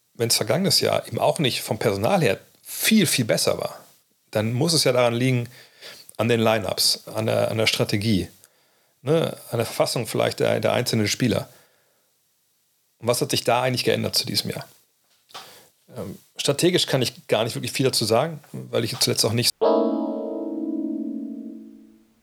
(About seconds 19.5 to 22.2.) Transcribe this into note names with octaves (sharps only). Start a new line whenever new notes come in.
A3 A#3 C#4 D#4 E4